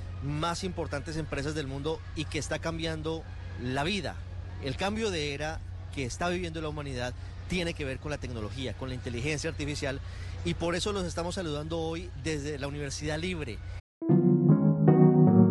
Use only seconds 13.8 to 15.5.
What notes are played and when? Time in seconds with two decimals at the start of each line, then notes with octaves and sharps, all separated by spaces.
14.02 E4
14.09 D3 F3 F#3 B3 F4
14.49 D#3 G#3 C#4
14.88 D#3 F#3 B3 F#4
15.27 A2 F#3 A#3